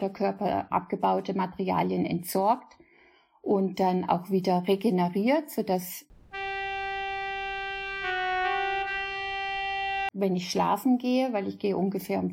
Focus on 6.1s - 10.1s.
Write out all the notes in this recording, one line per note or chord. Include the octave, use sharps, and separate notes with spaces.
G4
F#4
G4
G4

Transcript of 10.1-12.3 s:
wenn ich schlafen gehe, weil ich gehe ungefähr um